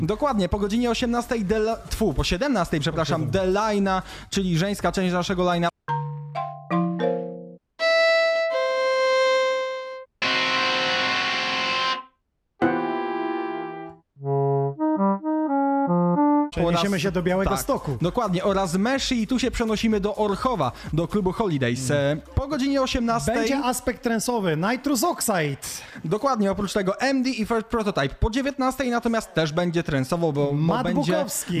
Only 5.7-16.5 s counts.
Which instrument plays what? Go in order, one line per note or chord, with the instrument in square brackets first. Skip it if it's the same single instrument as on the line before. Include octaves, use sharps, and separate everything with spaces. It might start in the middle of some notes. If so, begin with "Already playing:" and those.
[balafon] D3 A#5
E5 F5 G5 C6
F3 E4 F5 C6
B3 A#4 C5 C#5 F5
[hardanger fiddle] E5
C5
[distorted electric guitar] C4 F#4
[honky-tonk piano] E3 [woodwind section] A#3 E4 F4 [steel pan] B3 C5 F#5 [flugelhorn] G4
[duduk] C#3
D#4
G3
D#4
C#4
F3
D4